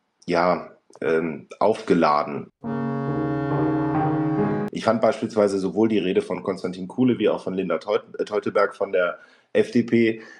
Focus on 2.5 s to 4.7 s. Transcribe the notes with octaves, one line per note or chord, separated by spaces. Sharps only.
C#3 A#3
D#2
D#2
D#3
B2 G#3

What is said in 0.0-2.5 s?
ja, ähm, aufgeladen.